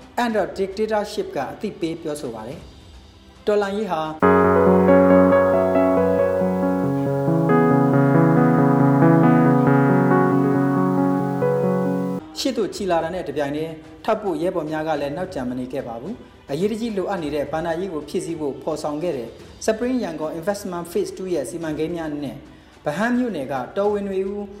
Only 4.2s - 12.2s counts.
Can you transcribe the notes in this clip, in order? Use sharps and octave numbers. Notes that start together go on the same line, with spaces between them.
F#2 G#4
F#2
B4
F#3
C#4 C#5
F#2 C#5
F#2 C#5
F#3 E5
C#4 E5
F#2 B4
F#2 C#5
F#3
C#4
C#3
C#3
E3
B3 G#4
C#3
C#3
E3
B3
C#3
C#3
E3
B3
C#3
C#3
F#3
C#4 F#4
C#3
G#4
C#3
F#3
C#4
C#3
C#3 B4
F#3
C#4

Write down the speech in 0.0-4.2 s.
Android Dictatorship ကအသိပေးပြောဆိုပါတယ်။ တော်လန်ရေးဟာ